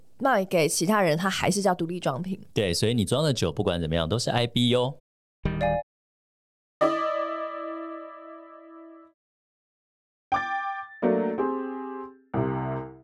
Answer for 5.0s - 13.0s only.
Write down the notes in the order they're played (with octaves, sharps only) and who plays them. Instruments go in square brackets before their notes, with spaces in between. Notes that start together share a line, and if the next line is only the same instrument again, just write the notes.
[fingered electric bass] D1 D#3 G3
[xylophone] D5 F5 G#5
[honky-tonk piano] E4 D5 D#5
G5 D6 A6
F#3 A3 A#3 D4
C4 G4 G#4
C2 C3